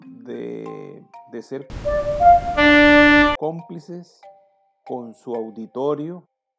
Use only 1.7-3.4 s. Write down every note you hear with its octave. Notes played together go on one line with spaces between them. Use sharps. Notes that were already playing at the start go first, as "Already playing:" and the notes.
D5
F5
D4 D5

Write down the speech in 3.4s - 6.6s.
cómplices con su auditorio,